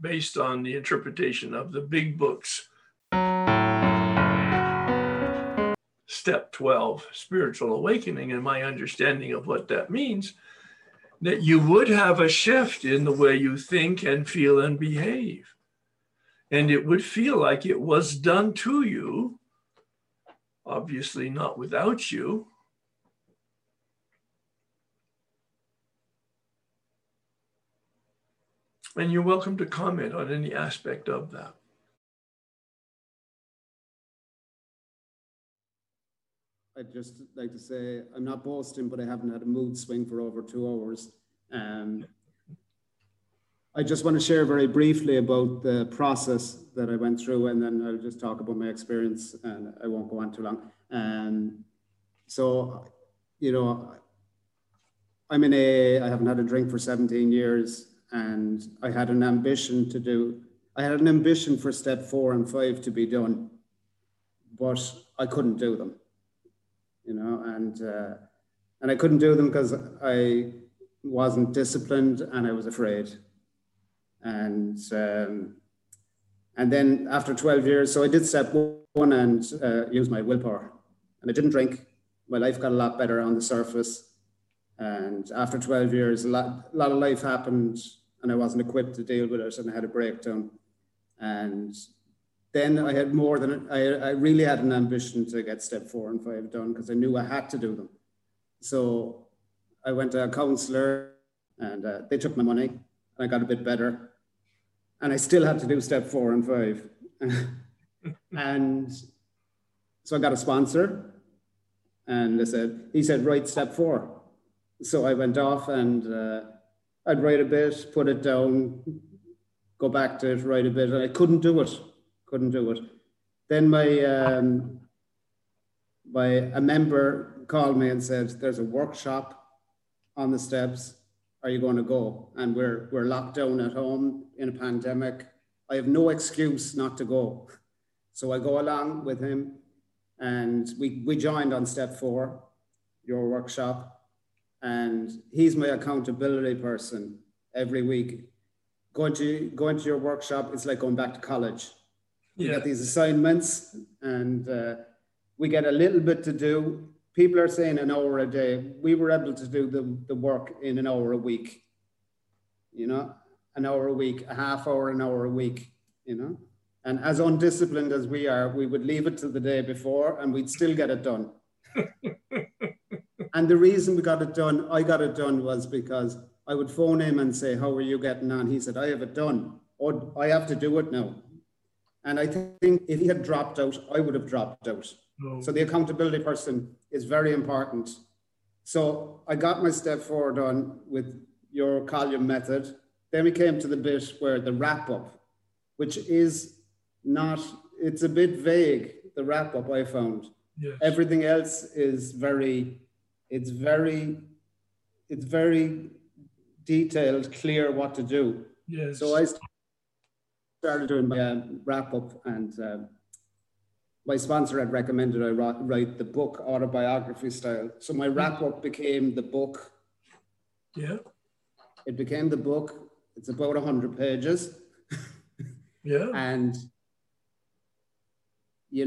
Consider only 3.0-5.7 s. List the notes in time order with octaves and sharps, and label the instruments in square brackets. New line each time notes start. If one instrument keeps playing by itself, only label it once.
[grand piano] F#3
A2
F#2
F#1
F#4
B3
C#4
G#3